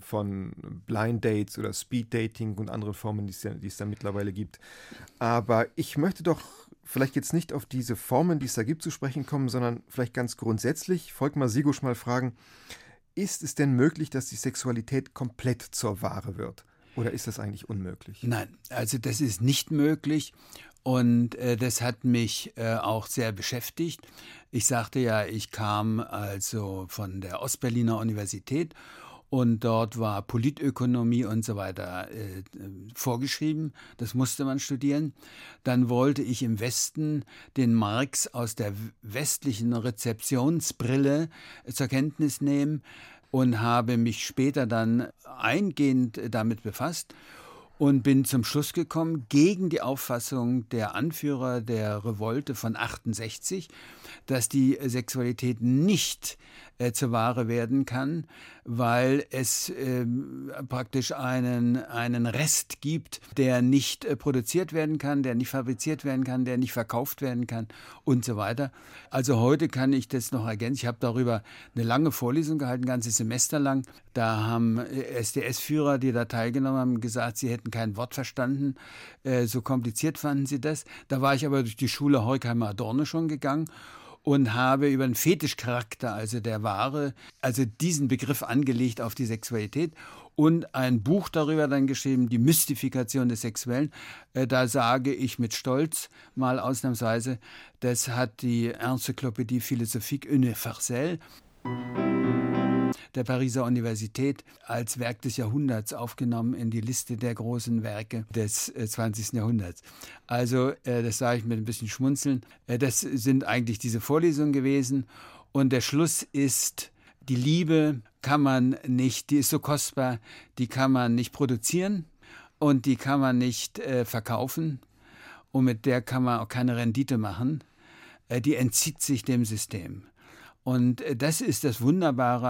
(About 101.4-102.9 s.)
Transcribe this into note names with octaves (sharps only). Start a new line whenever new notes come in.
B2 B5
G3 C4 E4
B2
G3 C4 E4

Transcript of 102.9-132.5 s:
der Pariser Universität als Werk des Jahrhunderts aufgenommen in die Liste der großen Werke des 20. Äh, Jahrhunderts. Also äh, das sage ich mit ein bisschen Schmunzeln. Das sind eigentlich diese Vorlesungen gewesen und der Schluss ist, die Liebe kann man nicht, die ist so kostbar, die kann man nicht produzieren und die kann man nicht äh, verkaufen und mit der kann man auch keine Rendite machen. Äh, die entzieht sich dem System. Und äh, das ist das Wunderbare